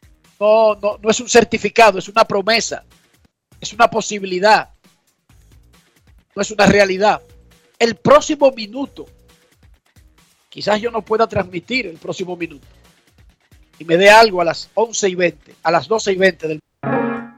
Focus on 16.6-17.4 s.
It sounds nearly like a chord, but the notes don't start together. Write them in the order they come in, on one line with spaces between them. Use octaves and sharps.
C#3 A3 C#4 C4 A#3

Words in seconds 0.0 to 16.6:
no, no, no es un certificado, es una promesa, es una posibilidad, no es una realidad. El próximo minuto, quizás yo no pueda transmitir el próximo minuto y me dé algo a las 11 y 20, a las 12 y 20 del